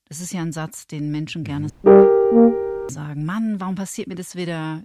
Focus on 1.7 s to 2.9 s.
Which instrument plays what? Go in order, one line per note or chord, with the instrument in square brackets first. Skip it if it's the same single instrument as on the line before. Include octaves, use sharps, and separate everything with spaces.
[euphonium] G3 [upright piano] G4 A#4
[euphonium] A#3